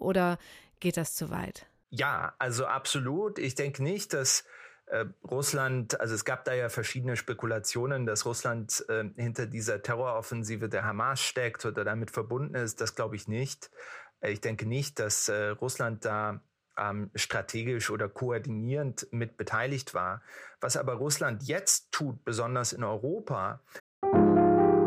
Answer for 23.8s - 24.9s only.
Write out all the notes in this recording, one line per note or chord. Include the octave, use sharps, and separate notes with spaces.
G4
G#2 F3 G#3 F4
F4
G4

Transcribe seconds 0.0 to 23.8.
Oder geht das zu weit? Ja, also absolut. Ich denke nicht, dass äh, Russland, also es gab da ja verschiedene Spekulationen, dass Russland äh, hinter dieser Terroroffensive der Hamas steckt oder damit verbunden ist. Das glaube ich nicht. Äh, ich denke nicht, dass äh, Russland da ähm, strategisch oder koordinierend mit beteiligt war. Was aber Russland jetzt tut, besonders in Europa,